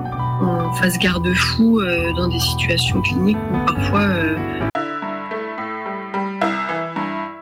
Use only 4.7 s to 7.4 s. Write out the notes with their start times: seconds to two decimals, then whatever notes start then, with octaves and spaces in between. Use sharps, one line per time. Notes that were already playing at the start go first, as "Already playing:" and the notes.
4.75 D3 E4
5.02 G2
5.31 A3
5.58 A2
5.86 G3
6.14 G3
6.41 C2 E4
6.69 E3
6.96 G2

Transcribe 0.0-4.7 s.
on fasse garde-fou euh, dans des situations cliniques où parfois euh,